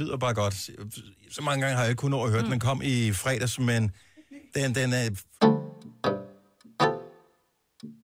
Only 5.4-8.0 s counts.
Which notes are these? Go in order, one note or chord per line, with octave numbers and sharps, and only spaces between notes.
D3 F3 G3 A3 D4
G2 C3
E3 B3 C4 F4 G4 A4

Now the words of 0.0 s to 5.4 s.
lyder bare godt. Så mange gange har jeg ikke at høre den. Den kom i fredags, men den, den, er,